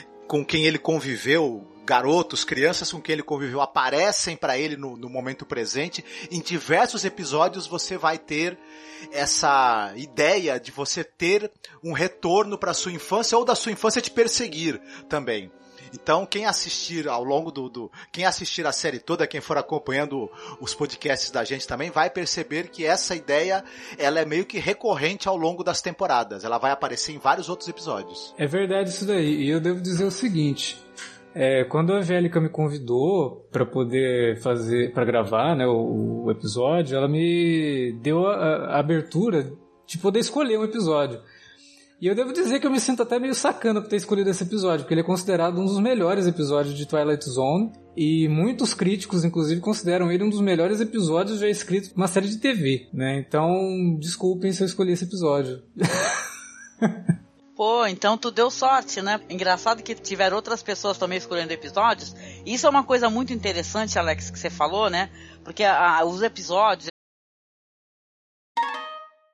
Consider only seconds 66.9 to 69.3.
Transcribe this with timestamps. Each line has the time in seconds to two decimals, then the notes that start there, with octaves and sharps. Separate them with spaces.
68.57 A#5
68.63 C#5
68.68 A5
68.74 D#5